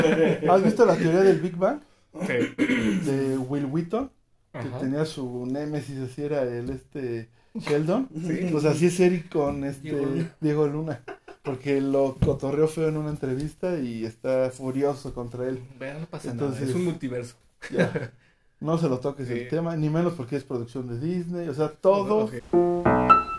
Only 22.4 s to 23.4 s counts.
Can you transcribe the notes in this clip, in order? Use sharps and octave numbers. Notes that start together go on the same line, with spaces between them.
F3
B1
E6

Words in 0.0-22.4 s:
¿Has visto la teoría del Big Bang? Sí. De Will Wheaton, que Ajá. tenía su némesis, así era el este Sheldon. Sí. Pues así es Eric con este Diego Luna. Diego Luna. Porque lo cotorreó feo en una entrevista y está furioso contra él. Vean, no pasa Entonces- nada. Es un multiverso. Ya. No se lo toques Sí. el tema, ni menos porque es producción de Disney, o sea, todo.